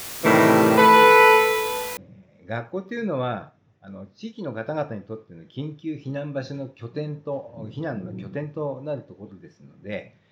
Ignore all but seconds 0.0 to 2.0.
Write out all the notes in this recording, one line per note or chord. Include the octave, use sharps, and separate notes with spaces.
A2 C3 D#3 E3 G3
A4 B4